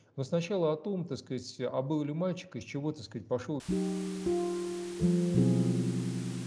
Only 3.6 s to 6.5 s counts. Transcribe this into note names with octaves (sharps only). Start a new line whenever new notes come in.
F#3 D#4 G4
F4
F3 G3 A4
B2 F#3 B3 C4 E4 G#4